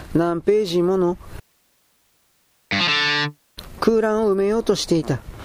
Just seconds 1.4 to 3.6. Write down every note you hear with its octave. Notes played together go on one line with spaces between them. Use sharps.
G2
F3
D3